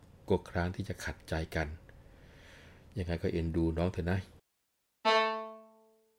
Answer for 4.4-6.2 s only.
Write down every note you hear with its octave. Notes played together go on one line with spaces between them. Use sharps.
A3